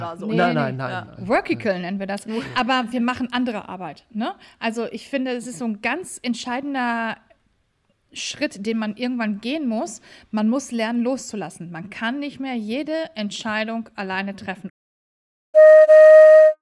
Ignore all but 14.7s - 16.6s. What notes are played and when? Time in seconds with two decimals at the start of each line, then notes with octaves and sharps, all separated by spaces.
15.55 D#5
15.88 D#5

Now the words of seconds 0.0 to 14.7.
oder so. Nee, nein, nein, nein, Ja. nein. Workical nennen wir das. Aber wir machen andere Arbeit. Ne? Also ich finde, es ist so ein ganz entscheidender Schritt, den man irgendwann gehen muss. Man muss lernen, loszulassen. Man kann nicht mehr jede Entscheidung alleine treffen.